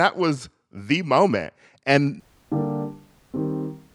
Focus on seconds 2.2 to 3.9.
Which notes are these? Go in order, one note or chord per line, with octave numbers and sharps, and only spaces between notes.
D3 G3 A#3 D4 G4
D#3 G3 C4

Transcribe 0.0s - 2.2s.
that was the moment. And